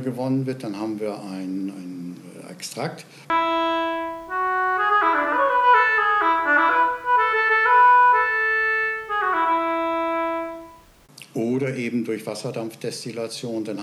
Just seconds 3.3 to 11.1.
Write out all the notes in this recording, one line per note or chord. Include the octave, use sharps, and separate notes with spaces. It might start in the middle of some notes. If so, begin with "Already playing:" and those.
Already playing: E4
F#4
G#4
G#4
E4
D4
D4
B4
C#5
B4
B4
A4
G#4
E4
D4
E4
B4
B4
A4
A4
A4
B4
A4
G#4
F#4
E4
E4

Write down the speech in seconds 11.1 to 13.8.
oder eben durch Wasserdampfdestillation, dann